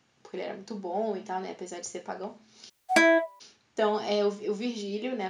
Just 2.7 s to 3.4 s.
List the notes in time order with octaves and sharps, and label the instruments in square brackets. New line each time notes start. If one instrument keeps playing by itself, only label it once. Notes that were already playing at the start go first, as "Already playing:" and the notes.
[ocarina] F#5
[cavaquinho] E4 [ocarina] E5